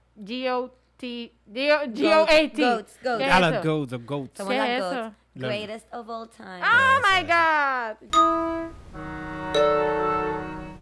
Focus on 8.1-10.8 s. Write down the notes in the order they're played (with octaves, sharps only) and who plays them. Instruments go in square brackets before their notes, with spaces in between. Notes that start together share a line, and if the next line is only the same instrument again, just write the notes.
[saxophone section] E4 [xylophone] D#6
[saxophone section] D#3 F#3
[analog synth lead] A4 [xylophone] D5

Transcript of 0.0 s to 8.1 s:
GOT, GO, GOAT. Goats, goats. ¿Qué es Ah, las goats, los goats. Somos ¿Qué las es goats. eso? Greatest of all time. ¡Oh, my God!